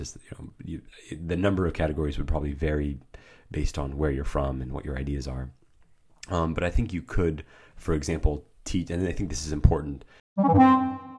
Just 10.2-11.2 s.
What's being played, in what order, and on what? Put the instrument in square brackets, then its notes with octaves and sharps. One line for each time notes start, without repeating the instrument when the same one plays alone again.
[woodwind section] G3
C#4
E3
G2
C4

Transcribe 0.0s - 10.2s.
Just you know, you, the number of categories would probably vary based on where you're from and what your ideas are. Um, but I think you could, for example, teach, and I think this is important